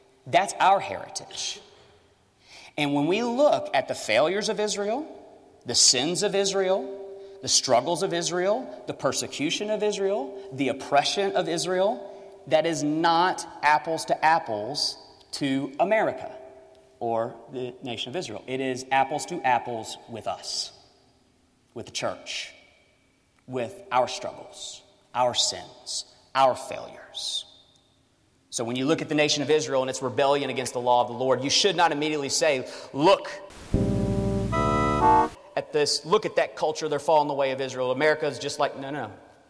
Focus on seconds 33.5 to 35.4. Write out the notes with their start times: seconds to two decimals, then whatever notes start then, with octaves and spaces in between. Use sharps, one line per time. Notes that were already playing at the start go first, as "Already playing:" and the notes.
33.74 A#1 G#2 C3 G3
34.52 D2 E5 B5 D#6
35.01 A#3 D#4 F#4 A5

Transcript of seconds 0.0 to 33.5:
That's our heritage. And when we look at the failures of Israel, the sins of Israel, the struggles of Israel, the persecution of Israel, the oppression of Israel, that is not apples to apples to America or the nation of Israel. It is apples to apples with us, with the church, with our struggles, our sins, our failures. So when you look at the nation of Israel and its rebellion against the law of the Lord, you should not immediately say, Look